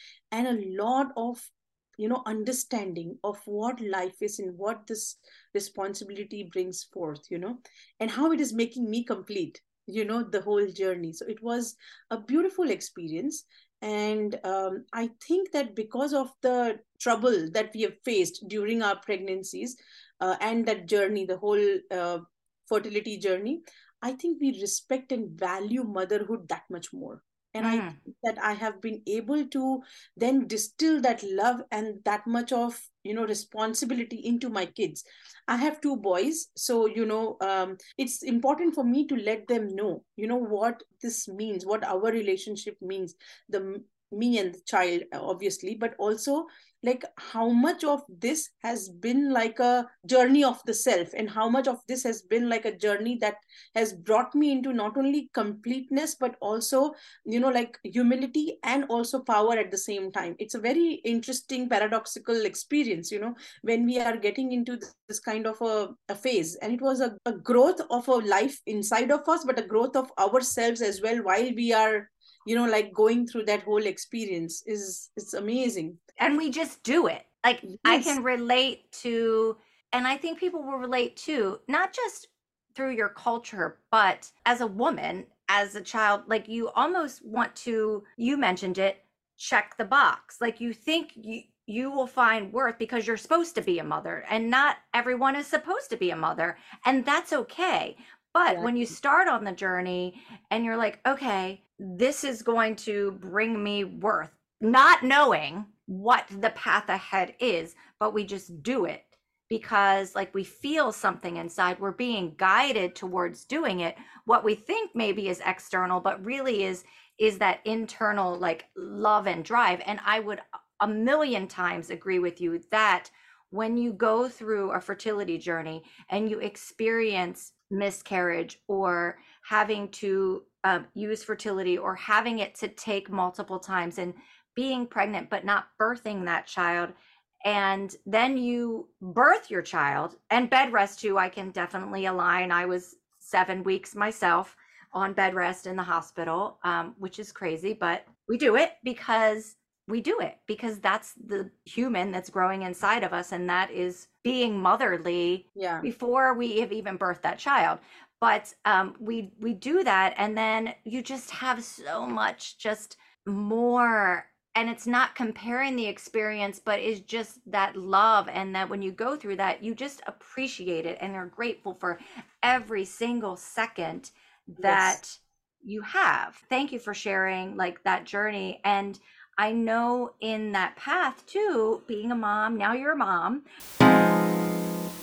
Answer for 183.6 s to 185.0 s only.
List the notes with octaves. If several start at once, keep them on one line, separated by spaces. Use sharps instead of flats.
F3 G#3 B3 C4 D#4